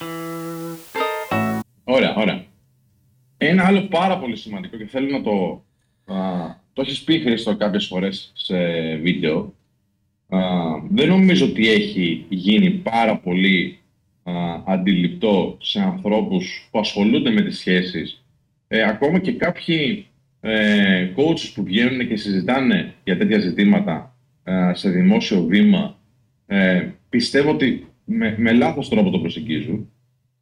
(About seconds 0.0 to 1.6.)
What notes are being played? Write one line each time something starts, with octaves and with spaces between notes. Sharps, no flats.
E3
A4 A#4 C5 D#5
A1 A2 F#4 E5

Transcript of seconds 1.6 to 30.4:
Ωραία, ωραία. Ένα άλλο πάρα πολύ σημαντικό και θέλω να το. Α, το έχεις πει Χρήστο κάποιες φορές σε βίντεο. Α, δεν νομίζω ότι έχει γίνει πάρα πολύ α, αντιληπτό σε ανθρώπους που ασχολούνται με τις σχέσεις. Ε, ακόμα και κάποιοι ε, coaches που βγαίνουν και συζητάνε για τέτοια ζητήματα ε, σε δημόσιο βήμα, ε, πιστεύω ότι με, με λάθος τρόπο το προσεγγίζουν,